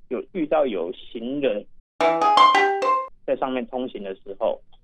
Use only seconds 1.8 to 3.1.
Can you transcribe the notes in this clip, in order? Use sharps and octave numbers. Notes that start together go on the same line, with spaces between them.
E3
G#4
C6
G4
C5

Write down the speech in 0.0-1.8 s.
有遇到有行人